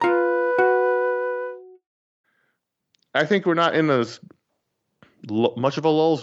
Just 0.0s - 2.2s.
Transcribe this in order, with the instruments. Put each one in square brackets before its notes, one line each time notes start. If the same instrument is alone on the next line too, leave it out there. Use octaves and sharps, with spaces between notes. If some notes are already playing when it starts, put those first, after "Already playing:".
[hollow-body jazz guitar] F4 A#5 [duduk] B4
[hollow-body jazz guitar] F#4